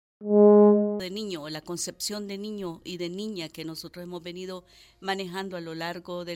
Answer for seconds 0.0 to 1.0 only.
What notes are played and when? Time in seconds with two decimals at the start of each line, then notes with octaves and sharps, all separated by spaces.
0.24 G#3